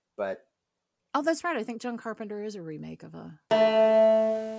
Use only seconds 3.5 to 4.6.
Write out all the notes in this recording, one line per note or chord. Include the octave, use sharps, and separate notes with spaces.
A3